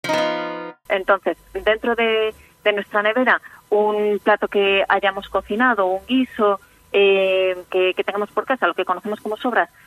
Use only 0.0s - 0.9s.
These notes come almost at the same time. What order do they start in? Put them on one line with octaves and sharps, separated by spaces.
F3 D#4 B3 F4